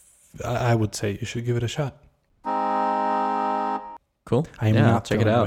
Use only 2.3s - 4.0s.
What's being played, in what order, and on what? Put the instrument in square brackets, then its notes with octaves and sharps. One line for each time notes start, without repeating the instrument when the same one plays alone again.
[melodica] G#3 C4 D#4